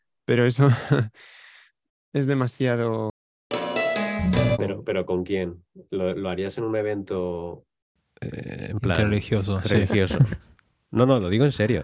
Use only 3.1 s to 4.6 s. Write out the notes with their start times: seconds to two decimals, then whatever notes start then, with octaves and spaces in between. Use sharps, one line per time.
3.51 F2 D5
3.76 E5
3.96 G#3
4.19 E1 F#3
4.33 A1 E2 B2 D5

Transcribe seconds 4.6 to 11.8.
Pero, pero ¿con quién? ¿Lo, lo harías en un evento eh, en plan Religioso, sí. religioso? No, no, lo digo en serio.